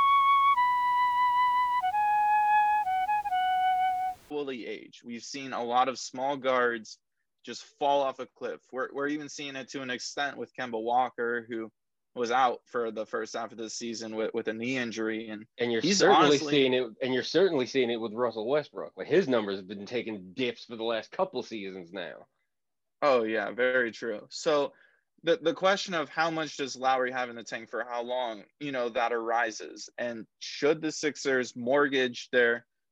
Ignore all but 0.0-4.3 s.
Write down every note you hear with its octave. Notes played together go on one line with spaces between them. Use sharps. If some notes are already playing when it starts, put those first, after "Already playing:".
Already playing: C#6
B5
F#5
G#5
F#5
G#5
G#5
F#5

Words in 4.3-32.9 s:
will he age. We've seen a lot of small guards just fall off a cliff. We're, we're even seeing it to an extent with Kemba Walker, who was out for the first half of the season with, with a knee injury. And and you're certainly honestly, seeing it and you're certainly seeing it with Russell Westbrook. Like his numbers have been taking dips for the last couple seasons now. Oh yeah, very true. So the, the question of how much does Lowry have in the tank for how long, you know, that arises. And should the Sixers mortgage their